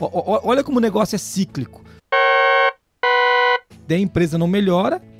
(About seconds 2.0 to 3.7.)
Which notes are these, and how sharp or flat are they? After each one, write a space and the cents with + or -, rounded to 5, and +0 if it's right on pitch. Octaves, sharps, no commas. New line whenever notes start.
A#4 +0 C#5 -35 G5 -45
B4 -10 F#5 +20 C6 +0